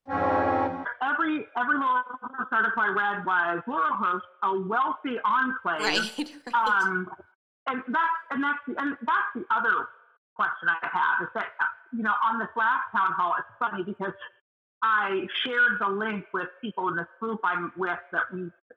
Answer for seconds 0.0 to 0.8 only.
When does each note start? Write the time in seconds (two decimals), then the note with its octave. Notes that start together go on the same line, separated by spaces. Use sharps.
0.08 F2 G#2 C4 C#4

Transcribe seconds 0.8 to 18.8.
every every Laurelhurst article I read was Laurelhurst, a wealthy enclave. Right, right. Um, and that's and that's the, and that's the other question I have is that you know on this last town hall, it's funny because I shared the link with people in this group I'm with that we